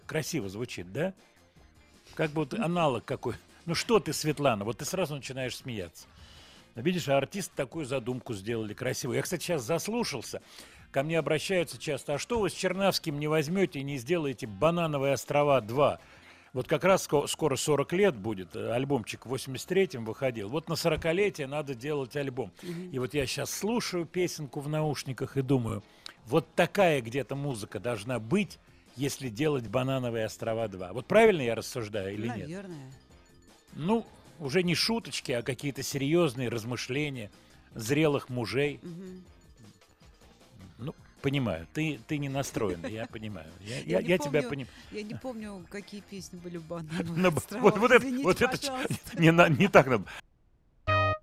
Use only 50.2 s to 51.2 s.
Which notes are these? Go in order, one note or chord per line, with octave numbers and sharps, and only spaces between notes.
G2 D#5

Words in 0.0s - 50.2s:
Красиво звучит, да? Как бы вот аналог какой. Ну что ты, Светлана, вот ты сразу начинаешь смеяться. Видишь, а артисты такую задумку сделали красивую. Я, кстати, сейчас заслушался. Ко мне обращаются часто, а что вы с Чернавским не возьмете и не сделаете «Банановые острова 2»? Вот как раз ско- скоро 40 лет будет, э, альбомчик в 83-м выходил. Вот на 40-летие надо делать альбом. И вот я сейчас слушаю песенку в наушниках и думаю, вот такая где-то музыка должна быть, если делать банановые острова 2. Вот правильно я рассуждаю или нет? Наверное. Ну, уже не шуточки, а какие-то серьезные размышления зрелых мужей. Мгм. Ну, понимаю, ты, ты не настроена, я понимаю. Я, я, Я я тебя помню. понимаю. Я не помню, какие песни были в На «Банановых островах». вот, вот это, вот это не, не так надо.